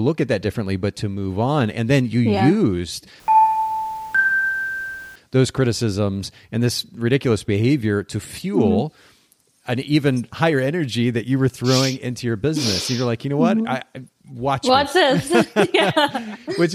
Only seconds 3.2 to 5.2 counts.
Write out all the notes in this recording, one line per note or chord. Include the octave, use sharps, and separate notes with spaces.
A5
G6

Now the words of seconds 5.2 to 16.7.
those criticisms and this ridiculous behavior to fuel mm-hmm. an even higher energy that you were throwing into your business. And you're like you know what? Mm-hmm. I, watch watch this. Which